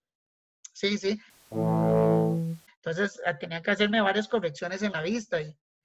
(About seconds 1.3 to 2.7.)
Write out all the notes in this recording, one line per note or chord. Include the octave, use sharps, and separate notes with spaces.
A2 E3